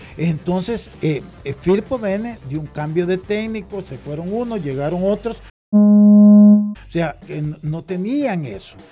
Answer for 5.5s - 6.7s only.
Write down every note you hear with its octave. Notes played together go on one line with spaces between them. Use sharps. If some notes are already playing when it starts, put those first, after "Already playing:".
G#3